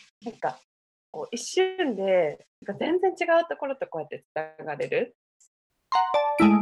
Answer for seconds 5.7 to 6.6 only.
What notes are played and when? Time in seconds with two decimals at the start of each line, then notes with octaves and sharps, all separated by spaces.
5.92 F#5 A#5 C6
6.14 D5 A5
6.39 G#3 A3 E4 D7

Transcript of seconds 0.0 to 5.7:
なんかこう一瞬で全然違うところとこうやってつながれる